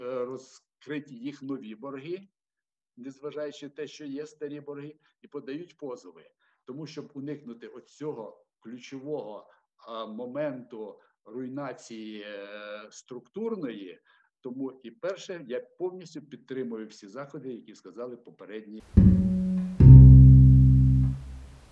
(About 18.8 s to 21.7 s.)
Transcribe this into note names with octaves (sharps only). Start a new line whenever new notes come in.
F#3
C2